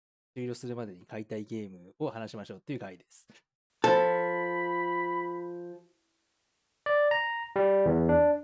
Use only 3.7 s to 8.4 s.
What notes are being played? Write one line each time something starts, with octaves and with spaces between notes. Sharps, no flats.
F3 A4 B5
D5
A#5
G3
E2
D4